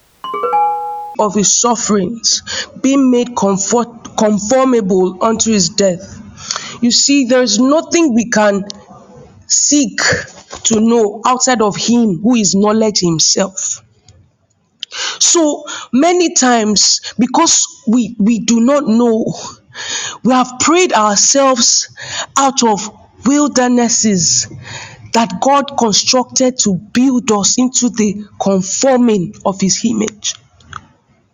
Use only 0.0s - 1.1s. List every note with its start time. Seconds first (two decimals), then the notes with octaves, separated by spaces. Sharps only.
0.24 C6
0.34 G#4
0.43 B4
0.53 G#5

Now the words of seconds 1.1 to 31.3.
of his sufferings, being made comfort, conformable unto his death. You see, there's nothing we can seek to know outside of him who is knowledge himself. So many times, because we, we do not know, we have prayed ourselves out of wildernesses that God constructed to build us into the conforming of His image.